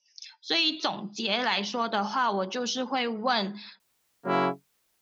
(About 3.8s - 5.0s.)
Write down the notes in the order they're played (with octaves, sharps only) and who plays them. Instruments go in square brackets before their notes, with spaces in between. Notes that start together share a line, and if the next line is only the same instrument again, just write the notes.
[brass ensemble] C#3 F#3 A#3 E4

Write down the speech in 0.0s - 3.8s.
所以总结来说的话，我就是会问